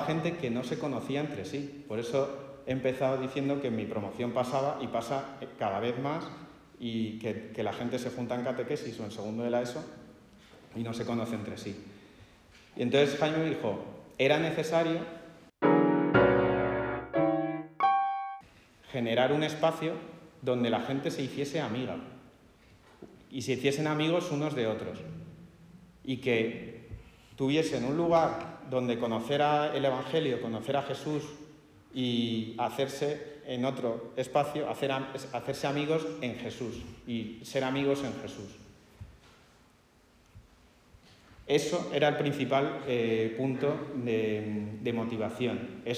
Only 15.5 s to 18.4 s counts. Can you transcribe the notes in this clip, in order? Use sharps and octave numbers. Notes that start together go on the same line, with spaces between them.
D3 E3 F#3 B3 G#4 A#4
C2 A#2 C#4 F#4 B4 F6
D#3 E4 C#5
G5 C#6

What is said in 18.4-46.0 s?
generar un espacio donde la gente se hiciese amiga y se hiciesen amigos unos de otros y que tuviesen un lugar donde conocer el Evangelio, conocer a Jesús y hacerse en otro espacio, hacer, hacerse amigos en Jesús y ser amigos en Jesús. Eso era el principal eh, punto de, motivación.